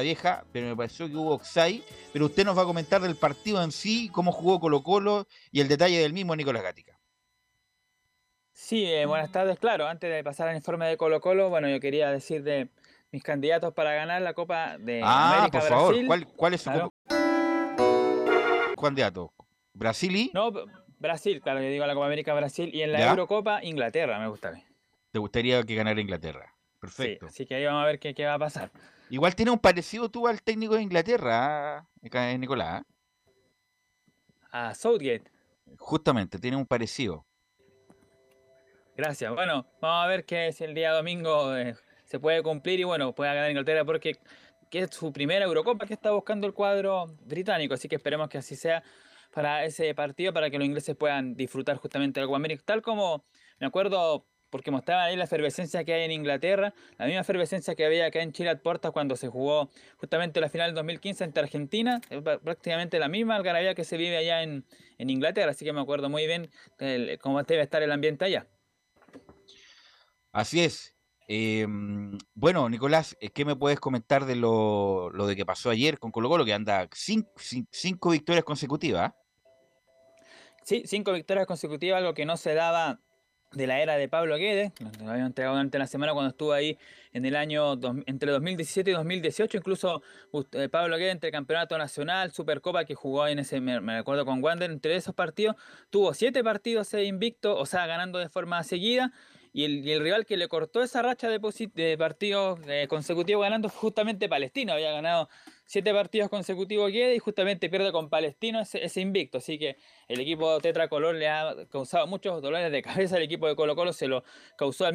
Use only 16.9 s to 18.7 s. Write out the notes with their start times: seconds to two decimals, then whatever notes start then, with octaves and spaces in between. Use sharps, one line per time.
17.10 C#4 D4 E4 G5
17.78 B2 D#4 A4 F#5
18.27 F#4 G#4 A#4 F5